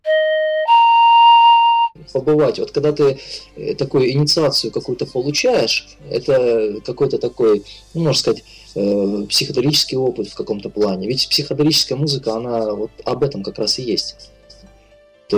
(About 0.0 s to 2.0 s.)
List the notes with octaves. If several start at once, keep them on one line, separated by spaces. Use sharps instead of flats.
D#5
A#5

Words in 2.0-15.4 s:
побывать. Вот когда ты э, такую инициацию какую-то получаешь, это какой-то такой, ну, можно сказать, э, психоделический опыт в каком-то плане. Ведь психоделическая музыка, она вот об этом как раз и есть. То